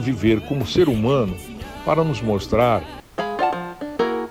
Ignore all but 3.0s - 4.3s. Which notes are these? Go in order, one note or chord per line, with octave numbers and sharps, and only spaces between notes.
G#3 G#4 F5 B5
F4 D5 F#5 A5
F3
D4
A#3 E4 F#4 G#4 A#4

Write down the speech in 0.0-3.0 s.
viver como ser humano para nos mostrar